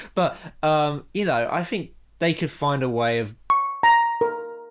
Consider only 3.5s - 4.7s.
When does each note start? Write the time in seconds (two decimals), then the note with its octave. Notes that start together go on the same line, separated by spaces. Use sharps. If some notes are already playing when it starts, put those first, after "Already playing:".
Already playing: C#6
3.83 A#5
4.21 A#4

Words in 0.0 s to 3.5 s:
But um, you know, I think they could find a way of